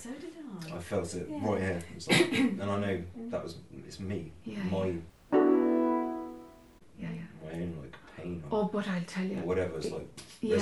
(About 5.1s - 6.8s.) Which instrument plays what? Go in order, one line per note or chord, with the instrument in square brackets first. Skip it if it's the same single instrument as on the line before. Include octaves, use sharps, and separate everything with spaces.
[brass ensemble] B3 E4 [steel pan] D4 F#4 A4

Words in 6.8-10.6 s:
yeah, yeah. my own like pain Oh, or, but I'll tell or you. whatever's like Yeah, yeah.